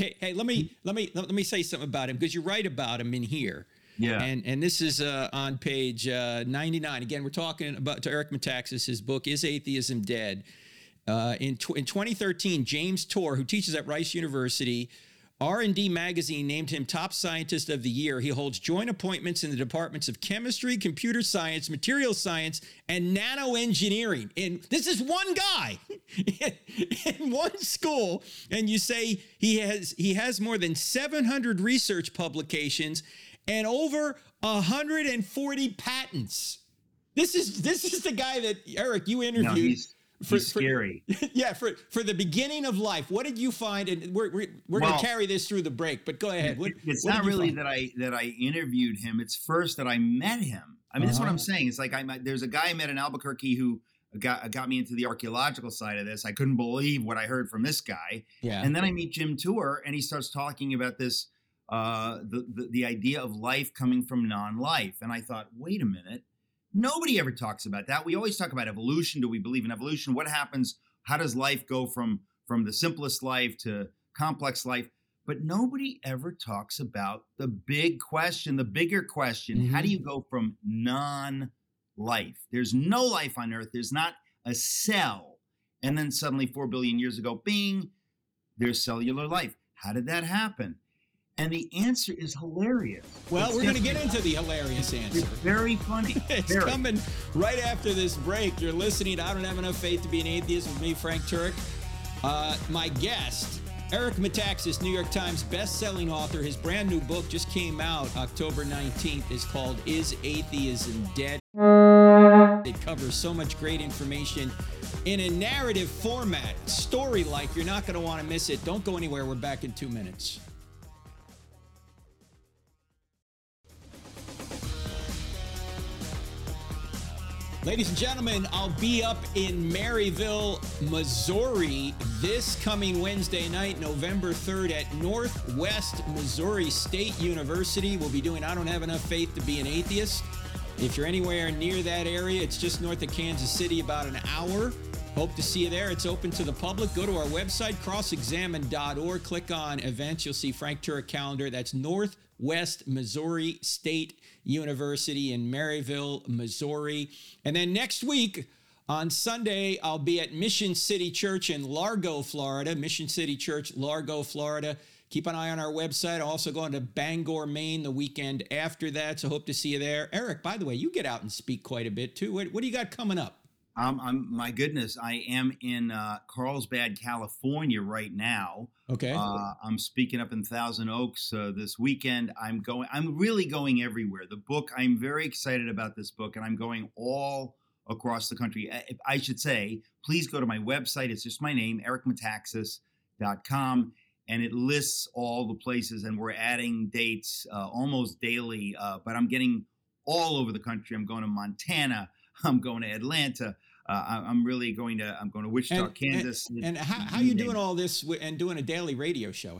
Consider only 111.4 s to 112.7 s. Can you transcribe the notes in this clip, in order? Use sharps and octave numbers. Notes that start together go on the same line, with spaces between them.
G#3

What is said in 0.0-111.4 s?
Hey, hey, let me let me let me say something about him because you write about him in here. yeah. And and this is uh, on page uh, 99. Again, we're talking about to Eric Metaxas. His book is Atheism Dead. Uh, in tw- in 2013, James Tour, who teaches at Rice University, R&D magazine named him top scientist of the year. He holds joint appointments in the departments of chemistry, computer science, material science, and nanoengineering. And this is one guy in one school. And you say he has he has more than 700 research publications and over 140 patents. This is this is the guy that Eric you interviewed. no, for- he's for- scary. yeah, for for the beginning of life, what did you find? And we're we're, we're going to carry this through the break, but go ahead. What, it's what not really find? that I that I interviewed him. It's first that I met him. I mean, that's what Uh-huh. I'm saying. It's like I met, there's a guy I met in Albuquerque who got got me into the archaeological side of this. I couldn't believe what I heard from this guy. Yeah. And then I meet Jim Tour, and he starts talking about this uh, the, the the idea of life coming from non-life. And I thought, wait a minute, nobody ever talks about that. We always talk about evolution. Do we believe in evolution? What happens? How does life go from from the simplest life to complex life? But nobody ever talks about the big question, the bigger question. How do mm-hmm. you go from non-life? There's no life on Earth. There's not a cell. And then suddenly, four billion years ago, bing, there's cellular life. How did that happen? And the answer is hilarious. well, It's we're going to get into the hilarious answer. It's very funny. It's Very. coming right after this break. You're listening to I Don't Have Enough Faith to Be an Atheist with me, Frank Turek. Uh, my guest, Eric Metaxas, New York Times best-selling author. His brand new book just came out October 19th. is called Is Atheism Dead?